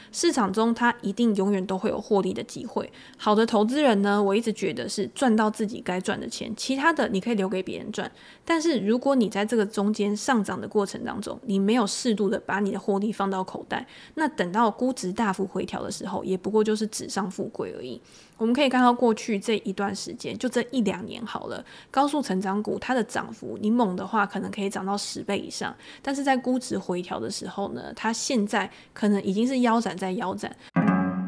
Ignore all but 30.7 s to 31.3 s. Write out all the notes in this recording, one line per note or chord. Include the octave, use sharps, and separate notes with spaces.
F2
G#2
F#2